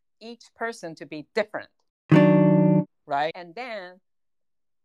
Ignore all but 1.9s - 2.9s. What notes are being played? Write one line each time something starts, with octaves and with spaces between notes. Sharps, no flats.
D#3 F#3 D4